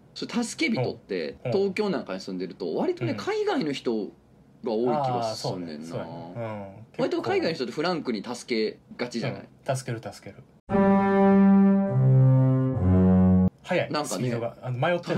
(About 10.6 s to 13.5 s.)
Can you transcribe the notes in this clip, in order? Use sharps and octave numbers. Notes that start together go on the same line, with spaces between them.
G3
C3
F#2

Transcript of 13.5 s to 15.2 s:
早いなんかね。あの迷ってる。